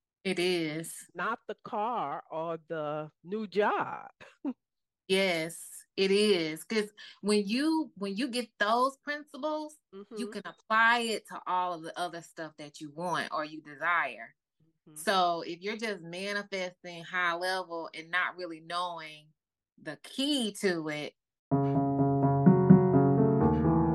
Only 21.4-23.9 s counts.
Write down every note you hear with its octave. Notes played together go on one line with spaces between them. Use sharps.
C#3
C#3
C#3
C#3
F#3
F#3
C#3
A3
D#2
E3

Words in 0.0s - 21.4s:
It is. Not the car or the new job. yes, it is. Cuz when you when you get those principles, mm-hmm. you can apply it to all of the other stuff that you want or you desire. Mm-hmm. So if you're just manifesting high level and not really knowing the key to it,